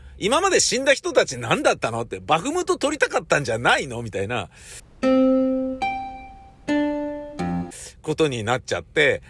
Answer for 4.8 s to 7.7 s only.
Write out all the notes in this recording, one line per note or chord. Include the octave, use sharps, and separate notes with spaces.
C4
G5
D4
F2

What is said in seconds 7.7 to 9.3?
ことになっちゃって、